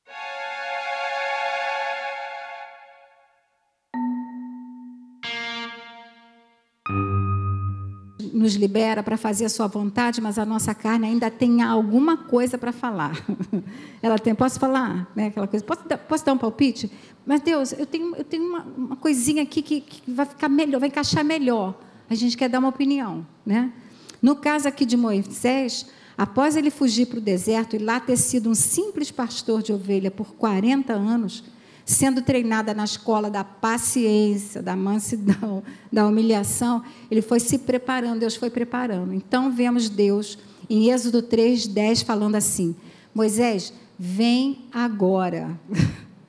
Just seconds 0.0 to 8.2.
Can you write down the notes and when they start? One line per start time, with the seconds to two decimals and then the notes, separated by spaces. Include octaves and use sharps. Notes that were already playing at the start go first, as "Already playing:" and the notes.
0.10 C#5 F5 F#5 G#5 A5
3.94 B3
5.24 A#3
6.86 G2 D#6